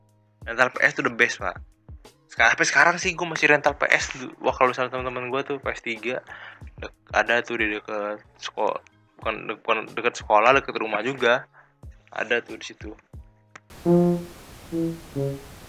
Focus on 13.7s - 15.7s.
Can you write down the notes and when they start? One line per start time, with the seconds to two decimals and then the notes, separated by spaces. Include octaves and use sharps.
13.86 F3
14.73 E3
15.16 C#3